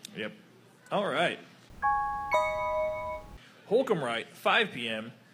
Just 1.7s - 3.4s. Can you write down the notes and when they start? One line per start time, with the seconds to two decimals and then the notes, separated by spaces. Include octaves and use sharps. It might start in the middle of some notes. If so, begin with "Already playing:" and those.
1.82 G#5 C#6 G#6
2.32 D#5 B5 C#7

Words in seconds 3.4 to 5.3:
Holcom right, 5 p.m.